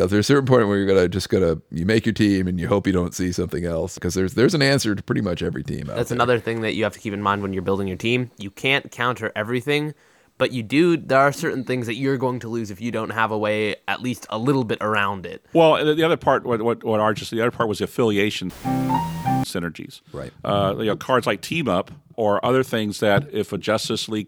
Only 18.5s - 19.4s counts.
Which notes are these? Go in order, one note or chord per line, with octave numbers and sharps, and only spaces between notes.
C3 E3 G3 C4 G5
A5
E2 A#5
C3 E3 G3 C4 G5